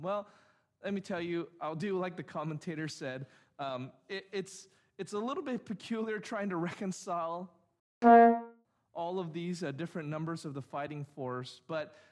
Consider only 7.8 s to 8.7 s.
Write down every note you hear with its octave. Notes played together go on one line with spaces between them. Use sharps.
A#3